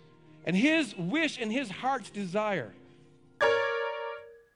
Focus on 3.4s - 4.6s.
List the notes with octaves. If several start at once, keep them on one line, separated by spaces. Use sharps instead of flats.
A#4 C#5 D5 G#6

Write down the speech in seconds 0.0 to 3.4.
And His wish and His heart's desire